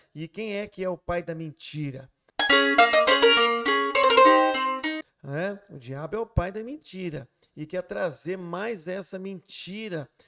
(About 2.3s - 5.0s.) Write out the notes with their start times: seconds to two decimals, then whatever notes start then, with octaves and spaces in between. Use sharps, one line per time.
2.39 G#5
2.50 C#4 G#4
2.78 A#3 F5
2.93 D#5
3.07 C#4 G#4 C5
3.22 A#4
3.37 A#3
3.66 C#4 G#4
3.95 C4 C#5
4.03 C5
4.10 A#4
4.17 C5
4.25 D#4 G4
4.54 C4
4.84 D#4